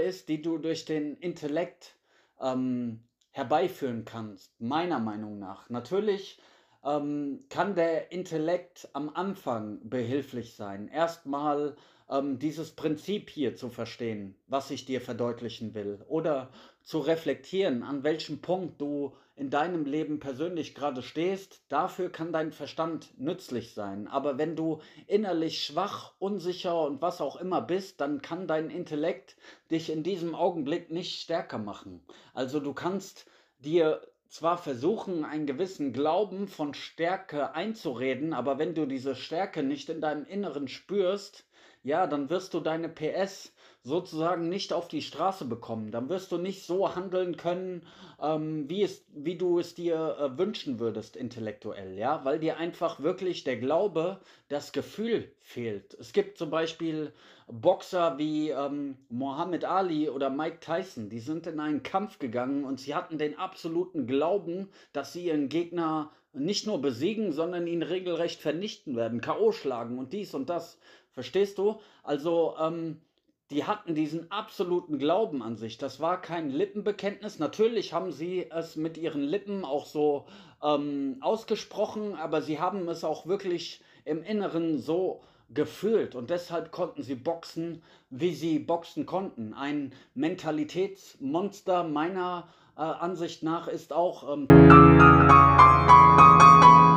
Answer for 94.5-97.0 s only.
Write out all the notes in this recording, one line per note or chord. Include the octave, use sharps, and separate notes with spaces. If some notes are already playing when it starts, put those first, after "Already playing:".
Already playing: E2 C#3 E3
D6 E6
D#6 F6
E6
C#6 D#6
C6 D6
B5 C#6
C#6 D#6
C#6 D#6
B5 C#6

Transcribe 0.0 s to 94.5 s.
ist, die du durch den Intellekt ähm, herbeiführen kannst, meiner Meinung nach. Natürlich ähm, kann der Intellekt am Anfang behilflich sein. Erstmal ähm, dieses Prinzip hier zu verstehen, was ich dir verdeutlichen will, oder zu reflektieren, an welchem Punkt du in deinem Leben persönlich gerade stehst, dafür kann dein Verstand nützlich sein. Aber wenn du innerlich schwach, unsicher und was auch immer bist, dann kann dein Intellekt dich in diesem Augenblick nicht stärker machen. Also du kannst dir zwar versuchen, einen gewissen Glauben von Stärke einzureden, aber wenn du diese Stärke nicht in deinem Inneren spürst, ja, dann wirst du deine PS sozusagen nicht auf die Straße bekommen. Dann wirst du nicht so handeln können, ähm, wie, es, wie du es dir äh, wünschen würdest, intellektuell, ja, weil dir einfach wirklich der Glaube, das Gefühl fehlt. Es gibt zum Beispiel Boxer wie ähm, Muhammad Ali oder Mike Tyson, die sind in einen Kampf gegangen und sie hatten den absoluten Glauben, dass sie ihren Gegner nicht nur besiegen, sondern ihn regelrecht vernichten werden, K.O. schlagen und dies und das. Verstehst du? Also, ähm, die hatten diesen absoluten Glauben an sich. Das war kein Lippenbekenntnis. Natürlich haben sie es mit ihren Lippen auch so ähm, ausgesprochen, aber sie haben es auch wirklich im Inneren so gefühlt und deshalb konnten sie boxen, wie sie boxen konnten. Ein Mentalitätsmonster meiner äh, Ansicht nach ist auch ähm,